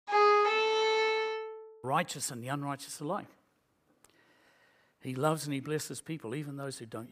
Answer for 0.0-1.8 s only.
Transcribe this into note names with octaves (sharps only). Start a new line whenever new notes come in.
G#4
A4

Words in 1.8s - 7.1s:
righteous and the unrighteous alike. He loves and he blesses people, even those who don't